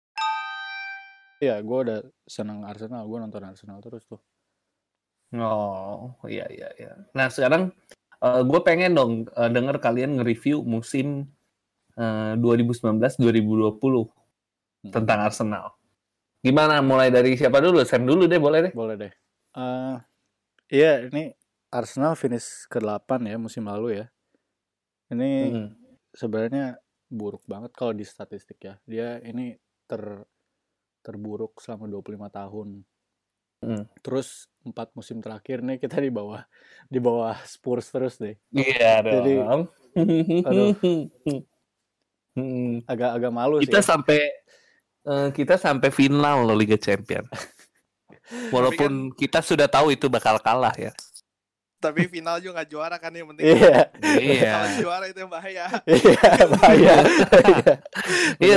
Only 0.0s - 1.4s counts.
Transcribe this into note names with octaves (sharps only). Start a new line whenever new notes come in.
G5 A5 D#6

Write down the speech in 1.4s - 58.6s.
ya gua udah senang Arsenal. Gua nonton Arsenal terus tuh Oh, iya iya iya. Nah, sekarang uh, gue pengen dong uh, denger kalian nge-review musim uh, 2019-2020 Hmm. tentang Arsenal. Gimana? Mulai dari siapa dulu? Sam dulu deh, boleh deh. Boleh deh. Eh, Iya, ini Arsenal finish ke-8 ya musim lalu ya. Ini Hmm. sebenarnya buruk banget kalau di statistik ya. Dia ini ter terburuk selama 25 tahun. Hmm. Terus empat musim terakhir nih kita di bawah di bawah Spurs terus deh. Iya Jadi, dong. aduh. Hmm. Agak-agak malu kita sih. ya. sampai eh, kita sampai final loh Liga Champion. Walaupun kita sudah tahu itu bakal kalah ya. Tapi final juga nggak juara kan yang penting. Iya. Iya. Kalau juara itu yang bahaya. Iya, bahaya. Iya